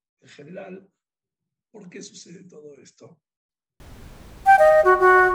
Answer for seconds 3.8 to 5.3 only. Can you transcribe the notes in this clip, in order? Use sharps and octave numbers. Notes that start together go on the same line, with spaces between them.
G5
D#5
F#4
F#4